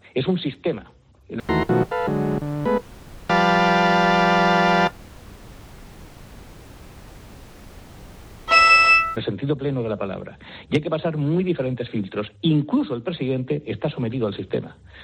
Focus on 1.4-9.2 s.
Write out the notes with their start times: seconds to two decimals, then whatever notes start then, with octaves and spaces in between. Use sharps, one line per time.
1.49 D#2 E3 A3 F#4 A#5 C6
1.69 B2 D#3 F3 F#3 A3 F#4
1.91 A4 B4 F5
2.07 D3 F#3 G#3
2.41 D3
2.65 G#3 A3 B3 B4
3.29 F3 G3 B4 D5 F5 A5
8.50 E5 E7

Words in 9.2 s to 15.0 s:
el sentido pleno de la palabra. Y hay que pasar muy diferentes filtros. Incluso el presidente está sometido al sistema.